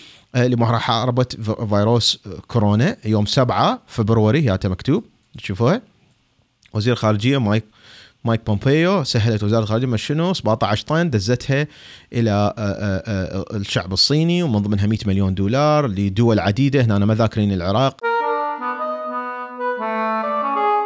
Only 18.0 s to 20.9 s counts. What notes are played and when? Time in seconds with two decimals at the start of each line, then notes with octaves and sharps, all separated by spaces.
18.03 A#4
18.22 D4
18.60 B3
18.80 D#5
19.08 B3
19.59 B4
19.79 A3
20.23 D5
20.43 C#4
20.56 G#4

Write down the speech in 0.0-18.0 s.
آه، لمحاربه فيروس كورونا يوم 7 فبراير هي مكتوب. تشوفوها وزير الخارجية مايك مايك بومبيو سهلت وزارة الخارجية شنو 17 طن دزتها إلى آه، آه، الشعب الصيني ومن ضمنها 100 مليون دولار لدول عديدة. هنا ما ذاكرين العراق.